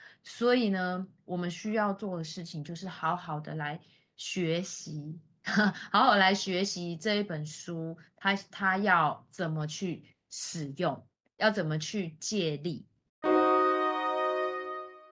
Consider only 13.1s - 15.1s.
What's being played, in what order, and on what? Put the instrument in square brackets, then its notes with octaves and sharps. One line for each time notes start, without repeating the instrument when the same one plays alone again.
[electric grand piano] D#4 F#4 C5 [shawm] D#5